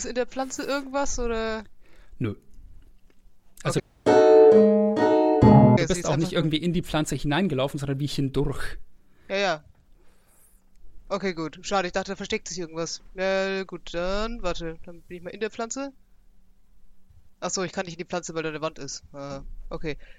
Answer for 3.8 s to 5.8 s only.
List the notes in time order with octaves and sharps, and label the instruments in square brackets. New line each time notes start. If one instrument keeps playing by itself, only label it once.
[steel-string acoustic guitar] D#4 F#4 A4
G#3
D#4 F#4 A4
[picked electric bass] B2 [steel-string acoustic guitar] G#3
[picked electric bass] C#3
B2